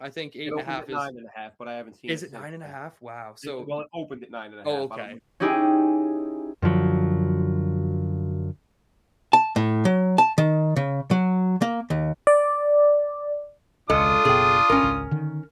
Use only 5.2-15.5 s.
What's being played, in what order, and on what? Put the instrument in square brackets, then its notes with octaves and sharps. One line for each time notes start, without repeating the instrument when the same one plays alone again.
[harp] C#4 D#4 E4 G4 G#4
[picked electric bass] F#2 D3 F3 F#3
[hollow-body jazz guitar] A5
A2
F#3
A5
D#3
C#3
F#3
A#3
D#2
[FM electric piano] D5
[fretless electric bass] E1 C#2 [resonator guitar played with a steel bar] G#3 A4 [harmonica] D4 F4 D#6
[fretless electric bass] F#1 B2 [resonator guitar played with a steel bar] G#4 G5
[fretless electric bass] G#1 [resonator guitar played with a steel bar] C#4 A#4
[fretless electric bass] G#1 C#2
D3 D#3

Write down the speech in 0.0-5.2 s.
I think eight and a half is nine and a half, but I haven't seen. Is it, it nine and a half? Wow. So well, it opened at nine and a half. oh, okay.